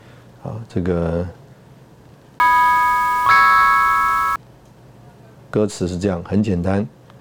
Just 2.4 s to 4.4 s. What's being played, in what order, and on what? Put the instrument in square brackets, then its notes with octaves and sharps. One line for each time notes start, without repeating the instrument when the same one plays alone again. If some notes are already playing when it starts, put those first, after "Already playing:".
Already playing: [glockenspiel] B5 D#6 G#6 C#7
C#6 E6 G#6 C#7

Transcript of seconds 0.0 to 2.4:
啊，这个